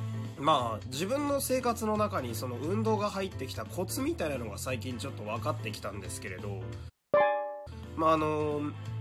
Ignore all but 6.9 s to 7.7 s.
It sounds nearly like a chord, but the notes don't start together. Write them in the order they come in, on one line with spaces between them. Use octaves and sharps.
D5 C6 G#5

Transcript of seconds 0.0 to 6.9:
まあ自分の生活の中にその運動が入ってきたコツみたいなのが最近ちょっと分かってきたんですけれど、